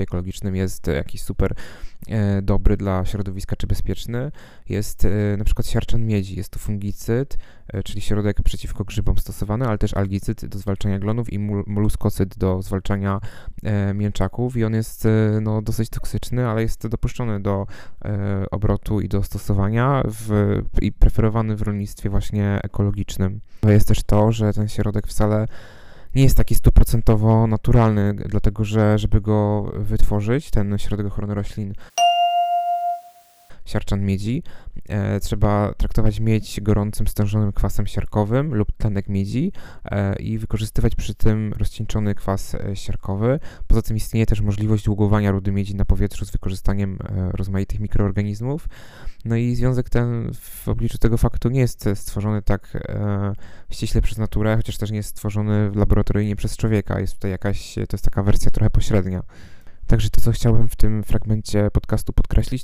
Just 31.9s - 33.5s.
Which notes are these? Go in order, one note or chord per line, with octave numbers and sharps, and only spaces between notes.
F5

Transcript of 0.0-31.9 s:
ekologicznym jest jakiś super e, dobry dla środowiska czy bezpieczny, jest e, na przykład siarczan miedzi. Jest to fungicyd, e, czyli środek przeciwko grzybom stosowany, ale też algicyd do zwalczania glonów i mol moluskocyd do zwalczania e, mięczaków i on jest e, no, dosyć toksyczny, ale jest dopuszczony do e, obrotu i do stosowania w, i preferowany w rolnictwie właśnie ekologicznym. To jest też to, że ten środek wcale nie jest taki stuprocentowo naturalny, dlatego że żeby go wytworzyć, ten środek ochrony roślin